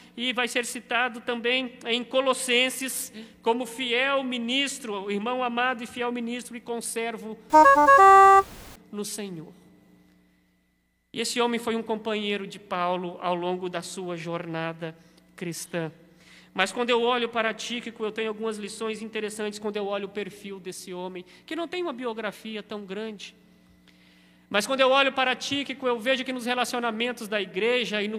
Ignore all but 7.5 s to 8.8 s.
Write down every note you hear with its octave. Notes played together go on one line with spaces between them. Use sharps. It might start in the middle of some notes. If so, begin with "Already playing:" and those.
D#4
C#5
D4
C#5
G4